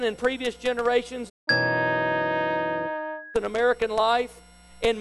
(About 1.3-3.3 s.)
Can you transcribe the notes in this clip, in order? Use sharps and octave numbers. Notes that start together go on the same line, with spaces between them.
F#2 B2 E3 D#4 G#6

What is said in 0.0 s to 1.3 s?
in previous generations